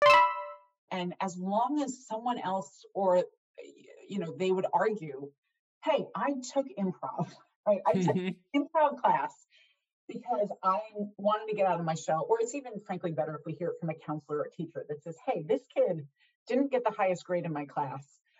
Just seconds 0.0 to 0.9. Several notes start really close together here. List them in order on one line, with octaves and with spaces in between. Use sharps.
D5 C6 E6 B5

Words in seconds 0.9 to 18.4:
And as long as someone else or, you know, they would argue, hey, I took improv right? I took improv class because I wanted to get out of my shell, or it's even frankly better if we hear it from a counselor or a teacher that says, hey, this kid didn't get the highest grade in my class,